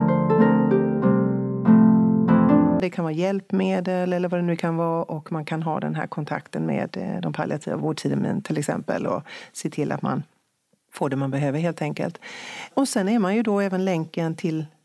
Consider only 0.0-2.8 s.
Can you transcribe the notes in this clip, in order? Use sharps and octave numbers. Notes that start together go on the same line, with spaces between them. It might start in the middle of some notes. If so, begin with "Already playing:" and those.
Already playing: D2 D3 F3 A3 A#4
C5
A4
D2 D3 A3 C4 A#4
G4
C3 G3 C4
A2 F3 A3 C4
F2 E3 A3 C4 E4
D4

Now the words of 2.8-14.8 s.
det kan vara hjälpmedel eller vad det nu kan vara och man kan ha den här kontakten med eh, de palliativa vårdteamen till exempel och se till att man får det man behöver helt enkelt. Och sen är man ju då även länken till